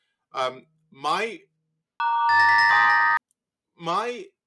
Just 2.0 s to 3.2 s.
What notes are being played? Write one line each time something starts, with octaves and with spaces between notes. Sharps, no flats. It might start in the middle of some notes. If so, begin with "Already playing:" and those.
Already playing: A#5 D6 F#6
A6
A#6
B6
A#6
G#5 C6 D#6 G6 A#6
A#6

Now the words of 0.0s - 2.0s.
um, my